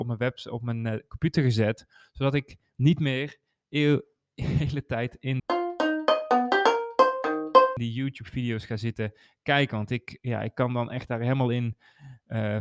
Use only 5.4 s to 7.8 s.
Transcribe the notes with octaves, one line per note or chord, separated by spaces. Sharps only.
F4
D#4
D#5
B3
G4
A#4
C5
D#3
C5